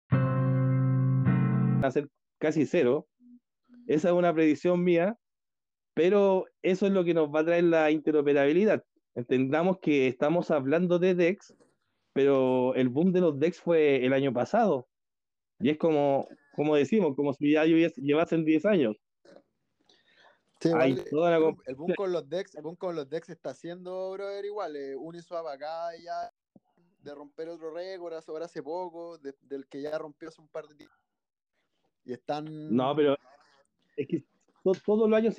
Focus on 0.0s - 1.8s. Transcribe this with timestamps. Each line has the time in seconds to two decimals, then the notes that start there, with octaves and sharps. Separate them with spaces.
0.12 C3 F#3 C4 F#4 C5
1.26 C3 D#3 F#3 A3 C4